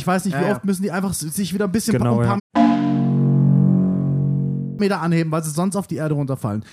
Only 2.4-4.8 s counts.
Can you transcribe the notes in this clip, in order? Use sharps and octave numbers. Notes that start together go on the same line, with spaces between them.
F#1 A#3 D4 F5